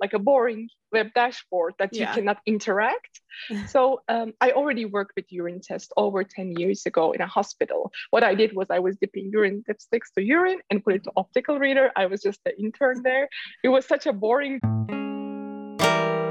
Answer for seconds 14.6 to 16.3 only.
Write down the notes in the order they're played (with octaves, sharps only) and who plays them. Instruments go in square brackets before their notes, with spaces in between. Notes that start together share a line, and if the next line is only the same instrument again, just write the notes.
[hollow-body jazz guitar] A2
G#3 C#4
[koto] E3 G3 A#4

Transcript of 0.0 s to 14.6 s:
like a boring web dashboard that yeah. you cannot interact. so um, I already worked with urine test over 10 years ago in a hospital. What I did was I was dipping urine dipsticks to urine and put it to optical reader. I was just the intern there. It was such a boring